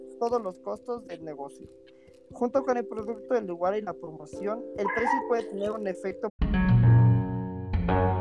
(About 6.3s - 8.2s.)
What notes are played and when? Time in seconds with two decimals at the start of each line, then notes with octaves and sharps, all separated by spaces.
6.41 G#3
6.53 F#3
6.69 A#2
6.83 F#2
7.73 F2
7.88 F#2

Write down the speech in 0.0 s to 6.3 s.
todos los costos del negocio. Junto con el producto, el lugar y la promoción, el precio puede tener un efecto